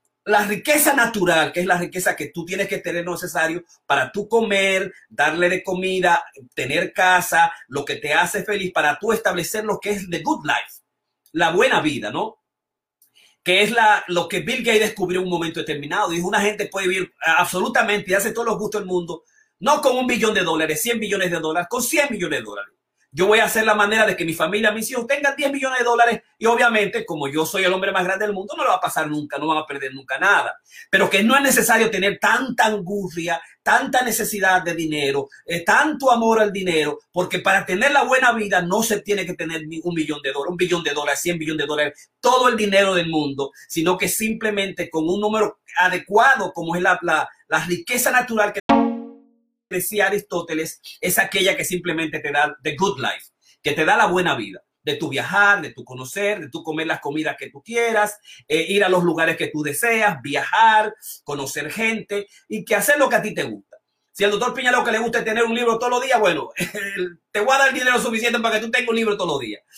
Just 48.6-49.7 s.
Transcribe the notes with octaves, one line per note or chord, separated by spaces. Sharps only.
A#3 C#4